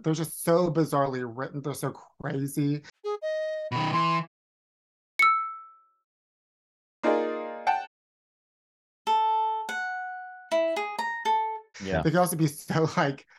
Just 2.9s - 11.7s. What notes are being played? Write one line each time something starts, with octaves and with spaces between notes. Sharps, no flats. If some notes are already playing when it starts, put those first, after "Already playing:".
G#4
D#5
B2 D#3 B5
E3 C6
E6 C#7
A#3 D#4 F4 G#4 D5 D#5
F#5 G5 A5
A4
F#5
E4
G#4
A#5
A4